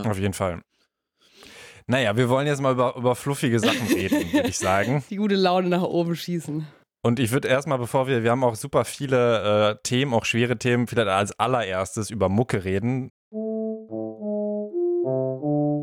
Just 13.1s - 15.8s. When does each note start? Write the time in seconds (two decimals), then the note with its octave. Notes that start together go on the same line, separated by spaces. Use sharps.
13.33 A3
13.89 A2
14.19 G#3
14.71 F4
15.04 C3
15.41 D3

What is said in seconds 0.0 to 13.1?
Auf jeden Fall. Naja, wir wollen jetzt mal über, über fluffige Sachen reden, würde ich sagen. Die gute Laune nach oben schießen. Und ich würde erstmal, bevor wir, wir haben auch super viele äh, Themen, auch schwere Themen, vielleicht als allererstes über Mucke reden.